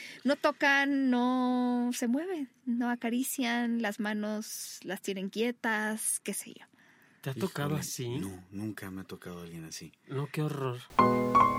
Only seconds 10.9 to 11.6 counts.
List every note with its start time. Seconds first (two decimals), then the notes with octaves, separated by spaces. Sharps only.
10.99 B2 G#3 B3 C6
11.35 C#6
11.40 C6